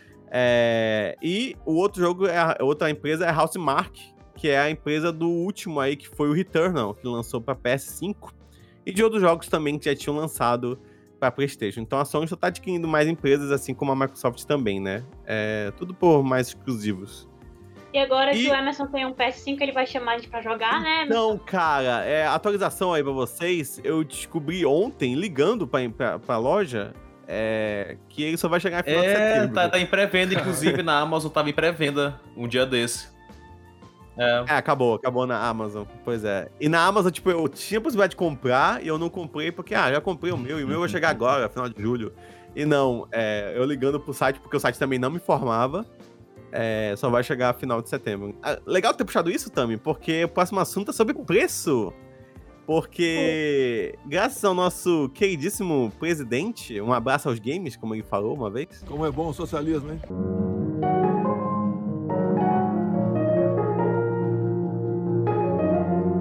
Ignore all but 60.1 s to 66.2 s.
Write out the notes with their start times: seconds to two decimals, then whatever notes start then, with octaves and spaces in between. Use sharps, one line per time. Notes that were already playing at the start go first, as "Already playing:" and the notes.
Already playing: F#2
60.19 G#2
60.40 G#2
60.61 D#3
60.82 F#3 F#4 F#5
61.03 G#2 G#4 G#5
61.24 G#2 C5 C6
61.45 G#2
61.67 G#2
61.88 D#3
62.09 F#3 A#4 A#5
62.30 G#2
62.37 G#5
62.40 F#4 F#5
62.52 G#2
62.73 F3 F4 F5
62.94 A#2 C#5
63.15 F3 D#4 D#5
63.28 D#5
63.36 A#2 C#5
63.57 F3 G#4 G#5
63.78 A#2 A#4 A#5
64.00 F3
64.21 A#2
64.42 F3
64.63 A#2
64.85 F3
65.06 A#2
65.27 F3 G#4 G#5
65.43 C#5
65.48 F#2
65.59 D#4 D#5
65.69 F3
65.74 F4 F5
65.91 F#2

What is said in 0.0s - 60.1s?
É, e o outro jogo, é a, outra empresa é a Housemark, que é a empresa do último aí, que foi o Returnal, que lançou para PS5. E de outros jogos também que já tinham lançado para PlayStation. Então a Sony só tá adquirindo mais empresas, assim como a Microsoft também, né? É, tudo por mais exclusivos. E agora E- que o Emerson tem um PS5, ele vai chamar a gente pra jogar, né? Não, cara, é, atualização aí pra vocês. Eu descobri ontem, ligando pra, pra, pra loja, é, que ele só vai chegar em final de É, setembro. tá, tá em pré-venda, inclusive na Amazon tava em pré-venda um dia desse. É, É, acabou, acabou na Amazon. Pois é. E na Amazon, tipo, eu tinha a possibilidade de comprar e eu não comprei porque, ah, já comprei o meu e o meu vai chegar agora, final de julho. E não, é, eu ligando pro site, porque o site também não me informava, é, só vai chegar final de setembro. Ah, legal ter puxado isso, Tami, porque o próximo assunto é sobre preço. Porque, graças ao nosso queridíssimo presidente, um abraço aos games, como ele falou uma vez, Como é bom o socialismo, hein?